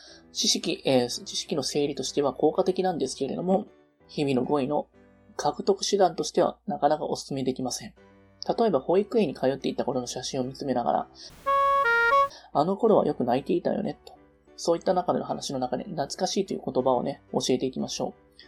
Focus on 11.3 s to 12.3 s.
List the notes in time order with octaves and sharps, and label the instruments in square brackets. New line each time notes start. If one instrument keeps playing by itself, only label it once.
[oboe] C#5
A#4
C#5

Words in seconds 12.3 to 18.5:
あの頃はよく泣いていたよね、と。そういった中での話の中で懐かしいという言葉をね、教えていきましょ